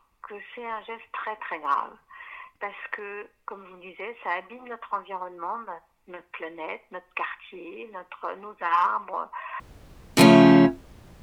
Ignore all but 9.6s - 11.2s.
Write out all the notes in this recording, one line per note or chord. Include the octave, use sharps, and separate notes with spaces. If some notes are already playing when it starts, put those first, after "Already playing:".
C#3 F3 A3 C#4